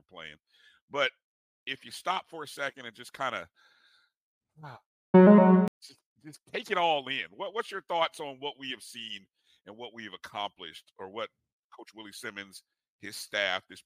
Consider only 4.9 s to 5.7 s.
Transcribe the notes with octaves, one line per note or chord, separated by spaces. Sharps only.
F#3
G#3
F#3